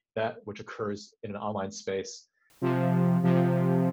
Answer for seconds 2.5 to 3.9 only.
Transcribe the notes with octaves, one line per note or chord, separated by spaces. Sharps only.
C3 F3
C3 F3